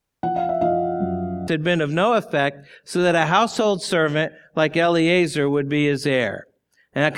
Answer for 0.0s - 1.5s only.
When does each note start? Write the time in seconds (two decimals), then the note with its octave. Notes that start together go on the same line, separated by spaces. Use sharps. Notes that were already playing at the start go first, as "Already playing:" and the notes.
0.23 F3 F#5
0.36 F5
0.49 E5
0.61 F3 D#5 F5
1.00 F#2